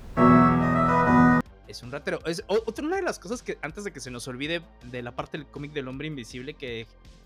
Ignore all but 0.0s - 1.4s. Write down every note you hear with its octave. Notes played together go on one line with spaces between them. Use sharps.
E2 B2 F#3 C#5 E5
D#5
E5
B4 D#5
E2 B2 F#3 B4 D#5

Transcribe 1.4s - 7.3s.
es un ratero. Es otra una de las cosas que antes de que se nos olvide de la parte del cómic del hombre invisible que